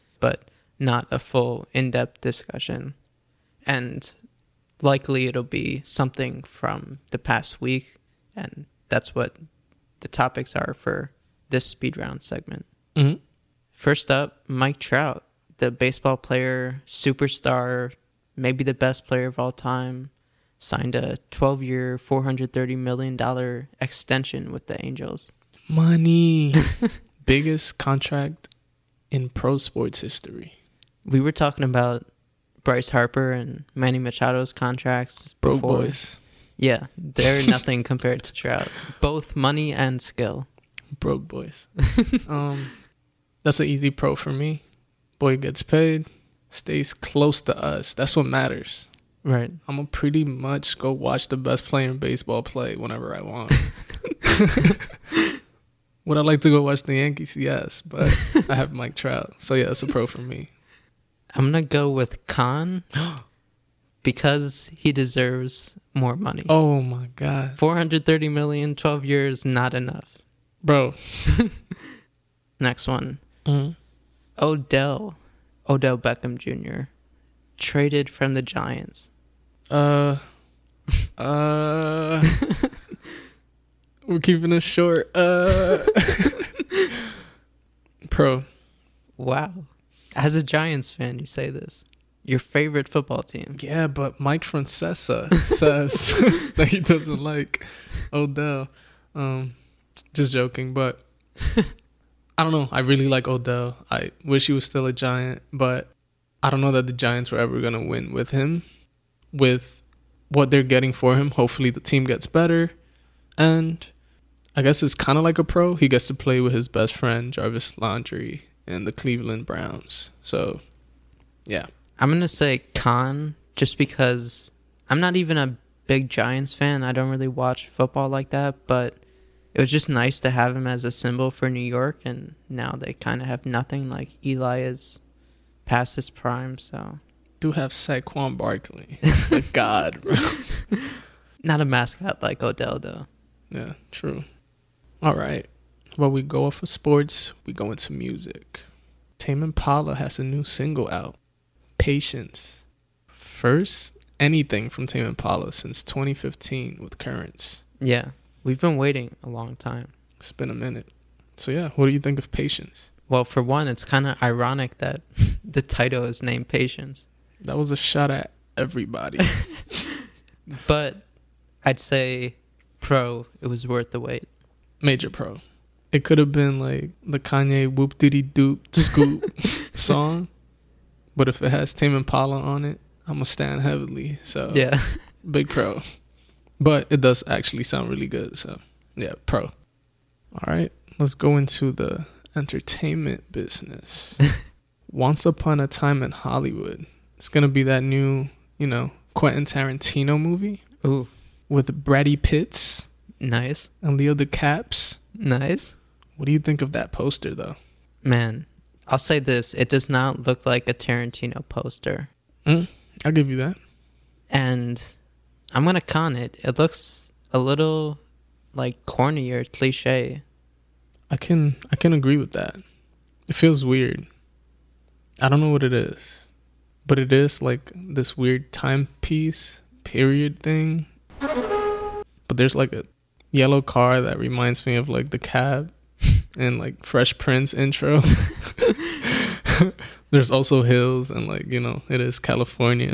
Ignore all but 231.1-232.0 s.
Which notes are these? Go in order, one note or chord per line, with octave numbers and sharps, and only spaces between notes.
C#4
D#5
B3
A4
G#4